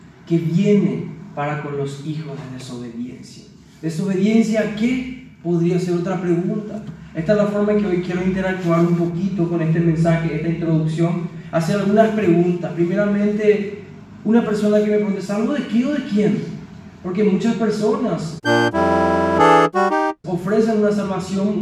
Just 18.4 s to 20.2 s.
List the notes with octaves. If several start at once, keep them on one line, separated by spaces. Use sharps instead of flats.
A#2 D4 G6
F2 G3 E4
E3 D4 G#4 A4
G3 F#4
D#4 G4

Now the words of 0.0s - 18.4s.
que viene para con los hijos de desobediencia. ¿Desobediencia a qué? Podría ser otra pregunta. Esta es la forma en que hoy quiero interactuar un poquito con este mensaje, esta introducción, hacer algunas preguntas. Primeramente, una persona que me pregunte, ¿salvo de qué o de quién? Porque muchas personas